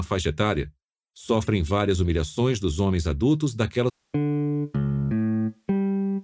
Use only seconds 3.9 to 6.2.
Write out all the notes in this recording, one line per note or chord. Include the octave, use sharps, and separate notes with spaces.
D3
C#2
A2
G3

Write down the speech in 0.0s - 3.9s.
faixa etária, sofrem várias humilhações dos homens adultos daquela